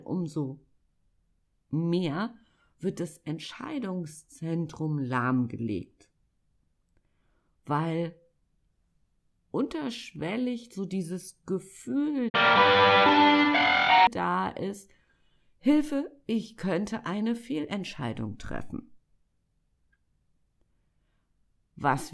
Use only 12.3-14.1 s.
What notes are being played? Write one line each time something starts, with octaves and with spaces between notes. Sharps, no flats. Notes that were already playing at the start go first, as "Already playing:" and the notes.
G3 A#3
G3 B4
D4 A5
F5 F#5
F#5 A#5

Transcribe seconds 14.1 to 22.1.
da ist, Hilfe, ich könnte eine Fehlentscheidung treffen. Was